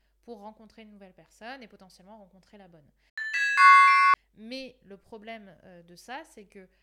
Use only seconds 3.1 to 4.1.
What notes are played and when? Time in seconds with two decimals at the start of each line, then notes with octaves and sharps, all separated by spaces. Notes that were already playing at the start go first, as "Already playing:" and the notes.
3.18 A6
3.34 G#6 B6 E7
3.57 C#6 F#6 A6 C7
3.88 D7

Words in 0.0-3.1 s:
pour rencontrer une nouvelle personne et potentiellement rencontrer la bonne.